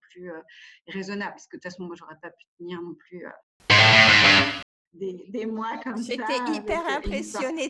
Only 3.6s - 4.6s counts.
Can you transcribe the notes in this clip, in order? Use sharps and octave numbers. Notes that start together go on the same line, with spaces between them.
G#2
A2
A2
G#2
G2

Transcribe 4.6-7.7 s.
des, des mois comme ça. J'étais hyper impressionnée